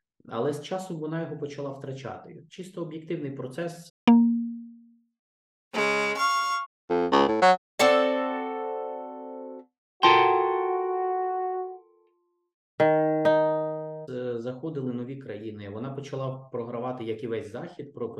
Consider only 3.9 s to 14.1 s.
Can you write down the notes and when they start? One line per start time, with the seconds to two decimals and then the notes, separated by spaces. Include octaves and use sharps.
4.07 A#3
5.73 C#3 G#3
6.16 F5 C#6
6.90 F2
7.12 C#2
7.28 A2
7.42 F#3
7.79 C4 F#4 A4 D5
10.03 F4 F#4 A4 A#4 G5 A5 C6
12.80 D#3
13.25 D#4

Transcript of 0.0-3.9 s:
Але з часом вона його почала втрачати. Чисто об'єктивний процес.